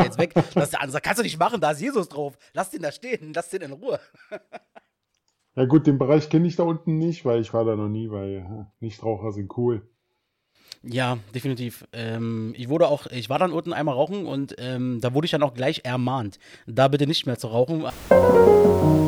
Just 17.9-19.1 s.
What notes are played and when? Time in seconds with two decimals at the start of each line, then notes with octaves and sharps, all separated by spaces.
18.11 F#2 C5
18.23 B4
18.29 F#2
18.35 A#4
18.46 F#2 G#4
18.65 F#2
18.82 D#3